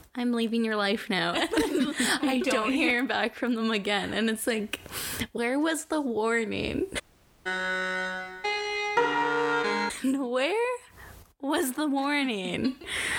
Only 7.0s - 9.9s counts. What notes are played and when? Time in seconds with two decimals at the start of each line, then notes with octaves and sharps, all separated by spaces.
7.46 F#3
8.44 G#4
8.97 D3 A#4
9.64 G#3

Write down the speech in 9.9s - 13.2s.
where was the warning?